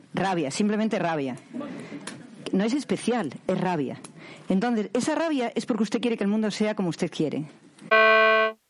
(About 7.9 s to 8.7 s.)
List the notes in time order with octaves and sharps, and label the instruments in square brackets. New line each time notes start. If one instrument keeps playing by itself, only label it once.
[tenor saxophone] A3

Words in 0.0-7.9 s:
Rabia, simplemente rabia. no es especial, es rabia. Entonces, esa rabia es porque usted quiere que el mundo sea como usted quiere.